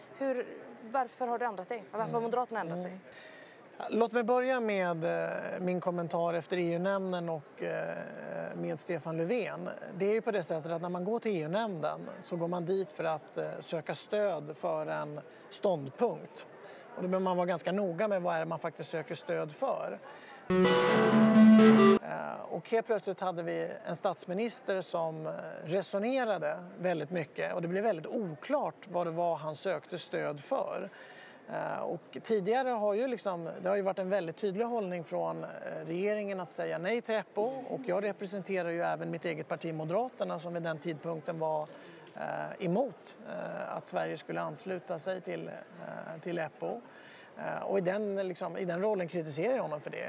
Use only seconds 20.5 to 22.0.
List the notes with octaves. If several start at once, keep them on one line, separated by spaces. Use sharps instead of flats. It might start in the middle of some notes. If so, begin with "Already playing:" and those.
Already playing: F#3
C#3 B4
A3
A3
A3
C#3 A4
G4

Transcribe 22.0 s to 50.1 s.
Och helt plötsligt hade vi en statsminister som resonerade väldigt mycket och det blev väldigt oklart vad det var han sökte stöd för. Eh, och tidigare har ju liksom, det har ju varit en väldigt tydlig hållning från eh, regeringen att säga nej till EPO och jag representerar ju även mitt eget parti Moderaterna som vid den tidpunkten var eh, emot att Sverige skulle ansluta sig till, till EPO. Och i den, liksom, i den rollen kritiserar jag honom för det.